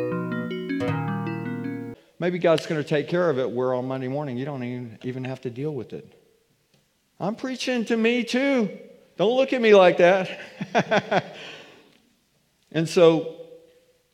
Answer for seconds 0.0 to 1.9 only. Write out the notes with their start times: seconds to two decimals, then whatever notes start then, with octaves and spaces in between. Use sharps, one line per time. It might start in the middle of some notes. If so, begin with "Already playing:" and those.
Already playing: B2 D#4
0.12 F3
0.32 A#3
0.51 F#4
0.69 C#4
0.80 B2
0.88 A#2 D#3
1.08 G3
1.27 E4
1.45 B3
1.64 C#4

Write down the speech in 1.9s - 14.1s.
maybe God's going to take care of it where on Monday morning you don't even, even have to deal with it. I'm preaching to me too. Don't look at me like that. and so